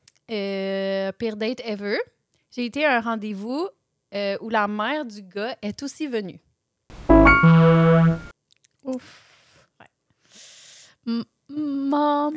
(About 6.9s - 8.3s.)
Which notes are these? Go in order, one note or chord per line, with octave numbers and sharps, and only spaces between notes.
G#1 C#4 E4
C#6 F6 C#7
E3